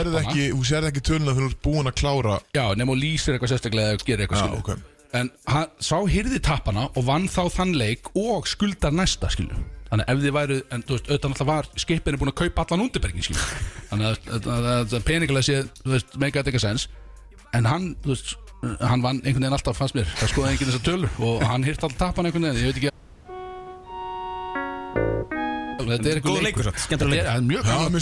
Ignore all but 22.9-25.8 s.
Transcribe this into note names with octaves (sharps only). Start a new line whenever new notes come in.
F#4
F#4 A#5
C#4
A1 D4
B3 D#4 G#5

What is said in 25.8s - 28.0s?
alveg, þetta er einhver Góður leikur. er- það er Mjög,